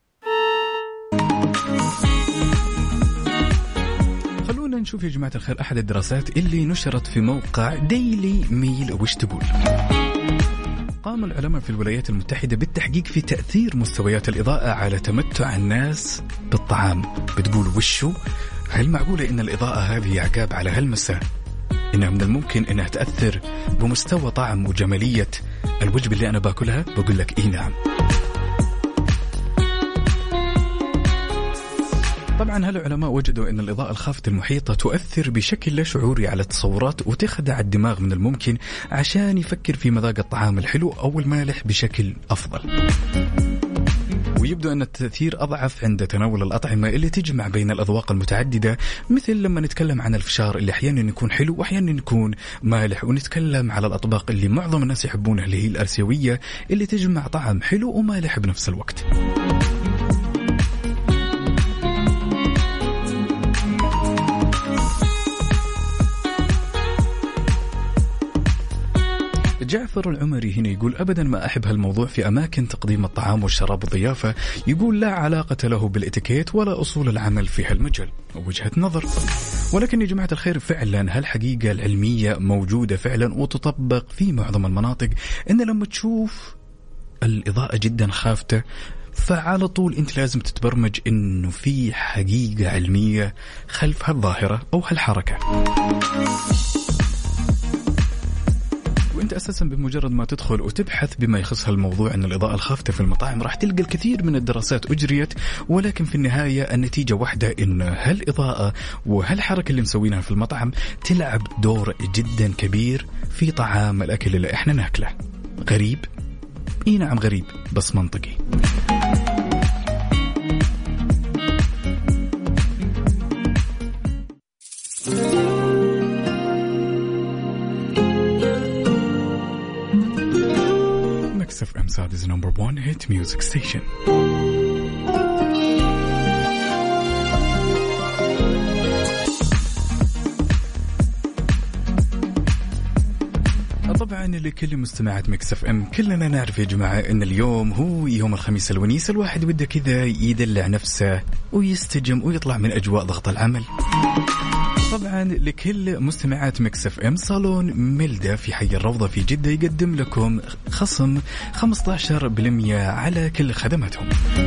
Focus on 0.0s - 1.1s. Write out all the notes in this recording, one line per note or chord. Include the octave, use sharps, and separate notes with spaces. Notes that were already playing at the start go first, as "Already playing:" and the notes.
A4 A#5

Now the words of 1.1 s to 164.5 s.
خلونا نشوف يا جماعة الخير أحد الدراسات اللي نشرت في موقع ديلي ميل وش تقول؟ قام العلماء في الولايات المتحدة بالتحقيق في تأثير مستويات الإضاءة على تمتع الناس بالطعام. بتقول وشو؟ هل معقولة إن الإضاءة هذه عقاب على هالمساء؟ إنها من الممكن إنها تأثر بمستوى طعم وجمالية الوجبة اللي أنا باكلها؟ بقول لك إيه نعم. طبعا هالعلماء وجدوا أن الإضاءة الخافتة المحيطة تؤثر بشكل لا شعوري على التصورات وتخدع الدماغ من الممكن عشان يفكر في مذاق الطعام الحلو أو المالح بشكل أفضل؟ ويبدو أن التأثير أضعف عند تناول الأطعمة اللي تجمع بين الأذواق المتعددة مثل لما نتكلم عن الفشار اللي أحيانا يكون حلو وأحيانا يكون مالح ونتكلم على الأطباق اللي معظم الناس يحبونها اللي هي الآسيوية اللي تجمع طعم حلو ومالح بنفس الوقت. جعفر العمري هنا يقول ابدا ما أحب هالموضوع في أماكن تقديم الطعام والشراب والضيافة. يقول لا علاقة له بالإتيكيت ولا أصول العمل في هالمجال. وجهة نظر. ولكن يا جماعة الخير فعلا هالحقيقة العلمية موجودة فعلا وتطبق في معظم المناطق. إن لما تشوف الإضاءة جدا خافتة فعلى طول أنت لازم تتبرمج إنه في حقيقة علمية خلف هالظاهرة أو هالحركة. وانت أساسا بمجرد ما تدخل وتبحث بما يخص هالموضوع أن الإضاءة الخافتة في المطاعم راح تلقى الكثير من الدراسات أجريت ولكن في النهاية النتيجة واحدة إن هالإضاءة وهالحركة اللي مسوينها في المطعم تلعب دور جدا كبير في طعام الأكل اللي إحنا ناكله. غريب؟ إي نعم غريب بس منطقي. Saudi's number one hit music station. طبعا لكل مستمعات Mix FM كلنا نعرف يا جماعة إن اليوم هو يوم الخميس الونيس الواحد وده كذا يدلع نفسه ويستجم ويطلع من أجواء ضغط العمل طبعا لكل مستمعات Mix FM صالون ميلدا في حي الروضة في جدة يقدم لكم خصم 15% على كل خدماتهم